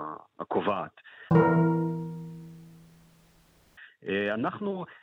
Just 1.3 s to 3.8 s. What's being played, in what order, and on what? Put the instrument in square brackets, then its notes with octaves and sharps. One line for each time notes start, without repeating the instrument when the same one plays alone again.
[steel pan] E3 A#4